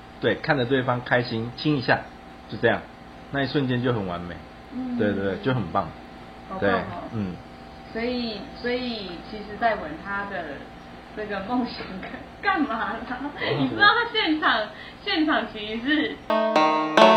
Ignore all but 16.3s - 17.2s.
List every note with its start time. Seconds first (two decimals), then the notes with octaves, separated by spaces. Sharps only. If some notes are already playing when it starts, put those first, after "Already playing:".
Already playing: A3 D#4
16.56 D#3
16.97 F#3 A3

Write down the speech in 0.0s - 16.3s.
对，看着对方开心，亲一下，就这样，那一瞬间就很完美。嗯，对对对，就很棒。好棒哦。对，嗯。所以，所以其实戴文他的这个梦想干干嘛呢？你知道他现场现场其实是。